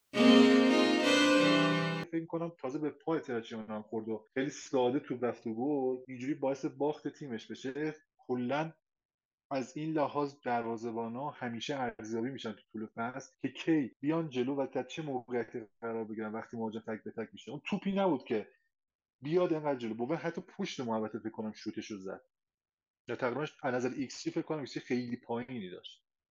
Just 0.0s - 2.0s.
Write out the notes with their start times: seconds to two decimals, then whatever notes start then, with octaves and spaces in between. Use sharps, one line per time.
0.14 G#3 A#3 C4
0.67 D#4 F4
1.03 D4 B4 C5
1.38 E3 G3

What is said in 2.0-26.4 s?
فکر کنم تازه به پای تراچیانو هم خورد و خیلی ساده تو رفت و بود اینجوری باعث باخت تیمش بشه. کلا از این لحاظ ها همیشه ارزیابی میشن تو طول فصل که کی بیان جلو و در چه موقعیتی قرار بگیرن وقتی مواجه تک به تک میشه. اون توپی نبود که بیاد انقدر جلو. بوون حتی پشت محوطه فکر کنم شوتش رو زد. یا تقریبا از نظر xG فکر کنم xG خیلی پایینی داشت.